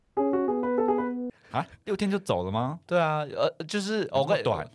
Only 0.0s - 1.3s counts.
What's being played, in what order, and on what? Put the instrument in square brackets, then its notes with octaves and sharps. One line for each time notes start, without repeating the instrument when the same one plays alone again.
[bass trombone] C#4 [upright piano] G#4
[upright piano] F#4
[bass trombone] B3 [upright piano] G#4
[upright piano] B4
A4
G#4
B4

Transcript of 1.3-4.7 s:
啊，六天就走了吗？对啊，呃，就是我会短。